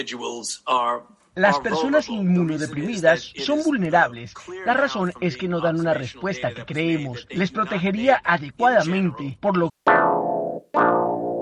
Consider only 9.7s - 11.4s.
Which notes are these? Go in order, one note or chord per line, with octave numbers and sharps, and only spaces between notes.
E2 C#3 F3 A3 D4
A#1 G#2 F3 A#3 D4